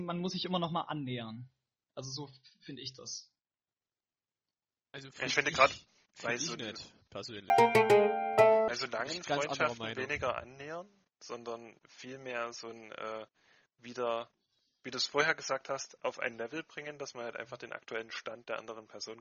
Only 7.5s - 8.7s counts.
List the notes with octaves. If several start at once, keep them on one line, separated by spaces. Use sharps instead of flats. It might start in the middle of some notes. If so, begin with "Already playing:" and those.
Already playing: F5 G5
A#3
A3
G#3
A3 E5